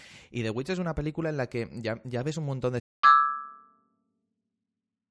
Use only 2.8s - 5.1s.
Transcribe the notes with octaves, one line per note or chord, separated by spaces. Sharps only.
D6 E6 G#6